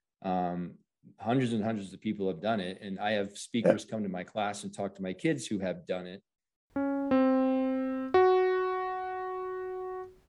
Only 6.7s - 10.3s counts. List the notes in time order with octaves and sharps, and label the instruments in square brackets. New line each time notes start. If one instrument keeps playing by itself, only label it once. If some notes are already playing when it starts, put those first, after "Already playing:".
[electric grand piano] C#4
C4
F#4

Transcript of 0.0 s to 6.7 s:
Um, hundreds and hundreds of people have done it, and I have speakers come to my class and talk to my kids who have done it.